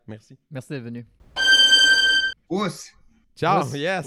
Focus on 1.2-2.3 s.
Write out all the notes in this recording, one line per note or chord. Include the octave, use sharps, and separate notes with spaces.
G6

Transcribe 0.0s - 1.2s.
Merci. Merci d'être venu.